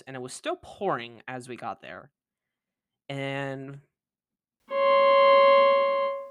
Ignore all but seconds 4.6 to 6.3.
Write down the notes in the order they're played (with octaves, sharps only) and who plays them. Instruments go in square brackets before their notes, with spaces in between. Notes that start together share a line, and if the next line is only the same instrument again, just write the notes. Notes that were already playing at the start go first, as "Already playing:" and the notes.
[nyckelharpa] C#5 C6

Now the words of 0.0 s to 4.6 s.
and it was still pouring as we got there. And